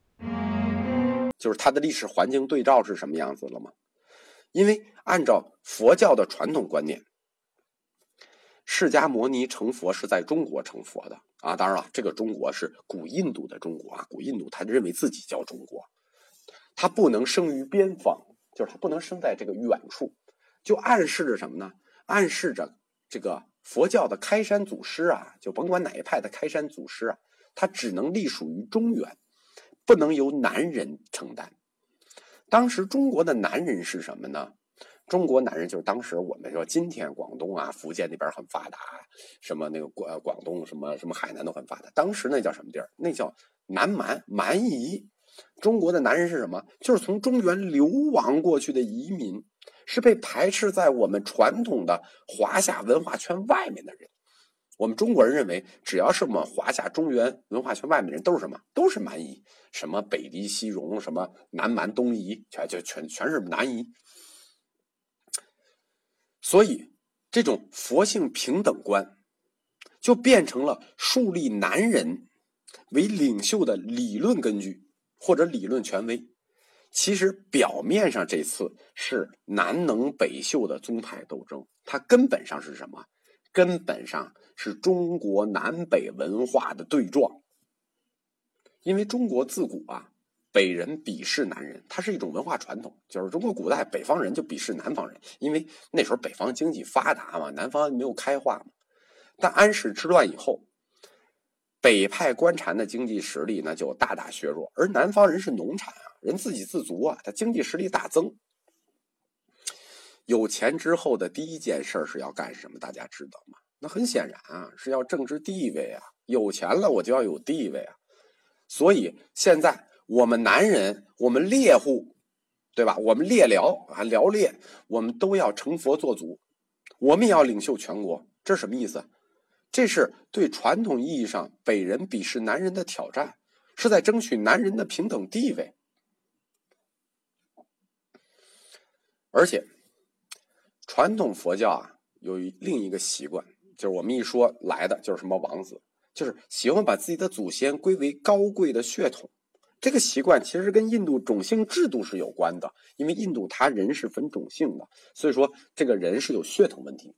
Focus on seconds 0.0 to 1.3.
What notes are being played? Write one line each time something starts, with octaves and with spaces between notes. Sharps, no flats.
F#2 G#3 A#3
B2 C4 C5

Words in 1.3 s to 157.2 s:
就是他的历史环境对照是什么样子了吗？因为按照佛教的传统观念，释迦牟尼成佛是在中国成佛的啊。当然了，这个中国是古印度的中国啊，古印度他认为自己叫中国，他不能生于边方，就是他不能生在这个远处。就暗示着什么呢？暗示着这个佛教的开山祖师啊，就甭管哪一派的开山祖师啊，他只能隶属于中原，不能由男人承担。当时中国的男人是什么呢？中国男人就是当时我们说今天广东啊、福建那边很发达，什么那个广广东什么什么海南都很发达。当时那叫什么地儿？那叫南蛮蛮夷。中国的男人是什么？就是从中原流亡过去的移民。是被排斥在我们传统的华夏文化圈外面的人。我们中国人认为，只要是我们华夏中原文化圈外面的人，都是什么？都是蛮夷。什么北狄、西戎，什么南蛮、东夷，全就全全是南夷。所以，这种佛性平等观，就变成了树立男人为领袖的理论根据或者理论权威。其实表面上这次是南能北秀的宗派斗争，它根本上是什么？根本上是中国南北文化的对撞。因为中国自古啊，北人鄙视南人，它是一种文化传统，就是中国古代北方人就鄙视南方人，因为那时候北方经济发达嘛，南方没有开化嘛。但安史之乱以后。北派官禅的经济实力呢就大大削弱，而南方人是农产啊，人自给自足啊，他经济实力大增。有钱之后的第一件事是要干什么？大家知道吗？那很显然啊，是要政治地位啊。有钱了，我就要有地位啊。所以现在我们男人，我们猎户，对吧？我们猎辽啊，辽猎，我们都要成佛做祖，我们也要领袖全国。这是什么意思？这是对传统意义上北人鄙视南人的挑战，是在争取男人的平等地位。而且，传统佛教啊，有另一个习惯，就是我们一说来的就是什么王子，就是喜欢把自己的祖先归为高贵的血统。这个习惯其实跟印度种姓制度是有关的，因为印度他人是分种姓的，所以说这个人是有血统问题。